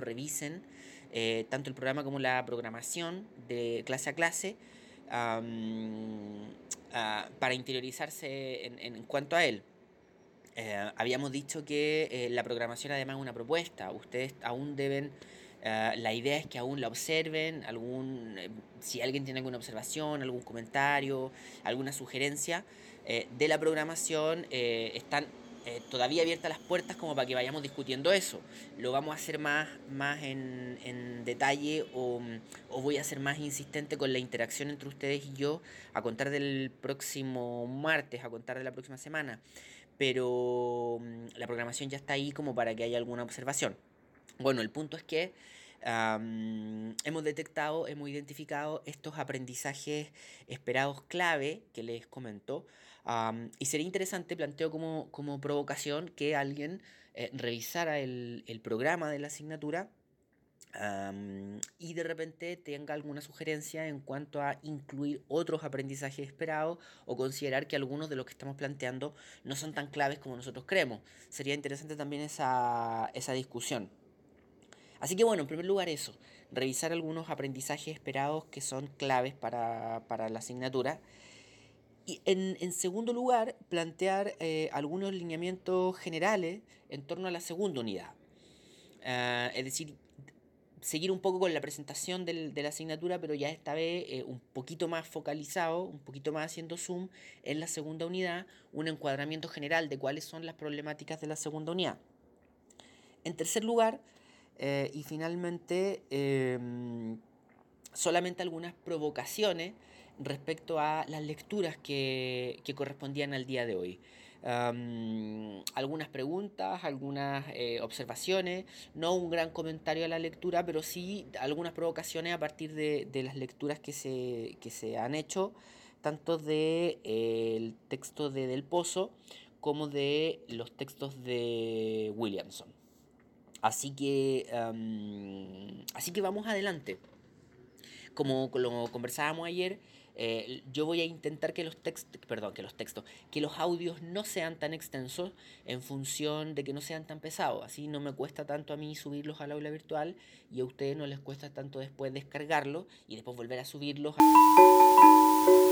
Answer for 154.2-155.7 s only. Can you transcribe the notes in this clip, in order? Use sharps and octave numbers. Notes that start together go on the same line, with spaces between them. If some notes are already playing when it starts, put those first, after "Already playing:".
Already playing: D#4 A5
B5
F#4 C#5 A5
A5
B5
D#4 A5
F#4 C#5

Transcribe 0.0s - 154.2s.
revisen, eh, tanto el programa como la programación de clase a clase, ah, para interiorizarse en, cuanto a él. habíamos dicho que la programación además es una propuesta, ustedes aún deben... la idea es que aún la observen, algún, si alguien tiene alguna observación, algún comentario, alguna sugerencia de la programación, están eh, todavía abiertas las puertas como para que vayamos discutiendo eso. Lo vamos a hacer más, más en, en detalle o, o, voy a ser más insistente con la interacción entre ustedes y yo a contar del próximo martes, a contar de la próxima semana. Pero mm, la programación ya está ahí como para que haya alguna observación. Bueno, el punto es que hemos detectado, hemos identificado estos aprendizajes esperados clave que les comento. y sería interesante, planteo como, como provocación, que alguien eh, revisara el, el, programa de la asignatura. y de repente tenga alguna sugerencia en cuanto a incluir otros aprendizajes esperados o considerar que algunos de los que estamos planteando no son tan claves como nosotros creemos. Sería interesante también esa, esa discusión. Así que bueno, en primer lugar eso, revisar algunos aprendizajes esperados que son claves para, la asignatura. Y en, segundo lugar, plantear eh, algunos lineamientos generales en torno a la segunda unidad. Ah, es decir, seguir un poco con la presentación de la asignatura, pero ya esta vez eh, un poquito más focalizado, un poquito más haciendo zoom en la segunda unidad, un encuadramiento general de cuáles son las problemáticas de la segunda unidad. En tercer lugar, eh, y finalmente, em, solamente algunas provocaciones respecto a las lecturas que, correspondían al día de hoy. algunas preguntas, algunas eh, observaciones, no un gran comentario a la lectura, pero sí algunas provocaciones a partir de, las lecturas que se, se, han hecho, tanto del de, eh, el texto de Del Pozo como de los textos de Williamson. Así que, así que vamos adelante. Como lo conversábamos ayer, eh, yo voy a intentar que los textos, perdón, que los textos, que los audios no sean tan extensos en función de que no sean tan pesados. Así no me cuesta tanto a mí subirlos al aula virtual y a ustedes no les cuesta tanto después descargarlos y después volver a subirlos a